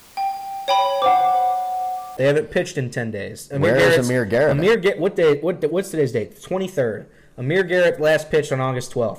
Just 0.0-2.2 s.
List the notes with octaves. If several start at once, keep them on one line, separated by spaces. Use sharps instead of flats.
G5
C#5 G5 B5
C5 F#5 D6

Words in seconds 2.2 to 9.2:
They haven't pitched in 10 days. Amir Where is Garrett's- Amir Garrett? Amir Garrett, what day, what, what's today's date? 23rd. Amir Garrett last pitched on August 12th.